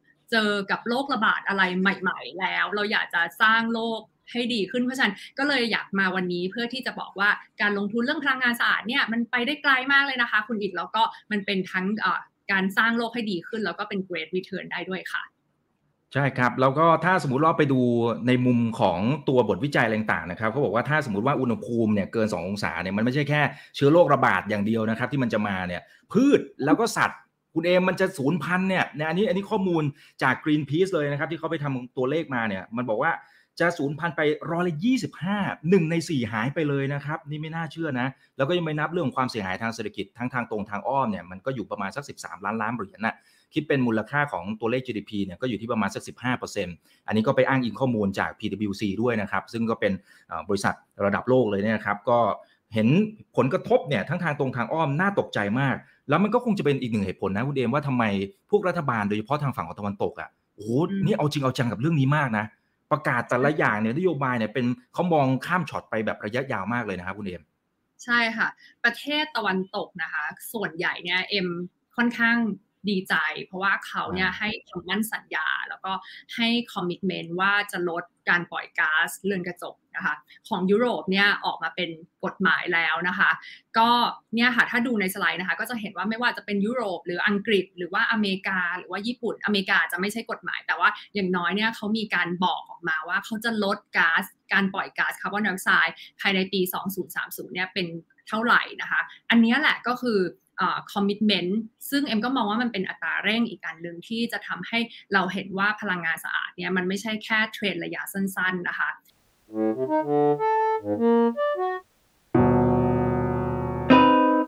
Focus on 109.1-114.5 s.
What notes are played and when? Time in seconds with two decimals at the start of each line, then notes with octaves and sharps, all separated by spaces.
109.50 A2
109.72 C3
109.88 D#4
110.02 D3
110.39 A4
110.81 G#2
110.97 A#3
111.37 D5
111.58 F#4
112.34 D#1 B2
113.90 C4 D#4 B4